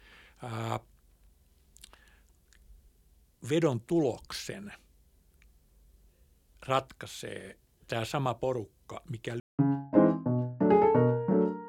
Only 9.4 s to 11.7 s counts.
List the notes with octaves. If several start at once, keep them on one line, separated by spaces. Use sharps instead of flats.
C#3
E3 G#3 C4 D#4
B2
F#3 A3 D4
G#4
A4
B2 A#4
F#3 A3 D4